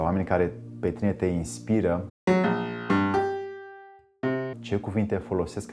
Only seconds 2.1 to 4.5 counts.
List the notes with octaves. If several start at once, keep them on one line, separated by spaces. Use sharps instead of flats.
F#3
A#1
G2
G4
C3